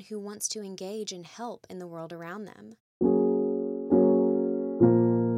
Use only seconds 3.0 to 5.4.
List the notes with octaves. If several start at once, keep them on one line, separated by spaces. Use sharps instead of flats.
F#3 A#3 C#4 G#4
F#3 A#3 C#4 G#4
A#2 F3 A#3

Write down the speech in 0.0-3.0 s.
who wants to engage and help in the world around them.